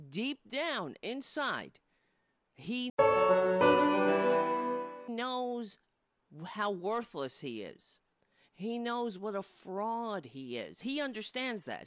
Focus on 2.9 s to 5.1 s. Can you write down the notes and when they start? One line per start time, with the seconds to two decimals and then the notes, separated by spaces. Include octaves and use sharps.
2.99 A4 C#5
3.14 F#3
3.30 F#3
3.45 F#3
3.60 D4 B4
3.76 D4
3.92 G3
4.07 E3
4.23 B3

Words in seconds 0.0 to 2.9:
deep down inside, he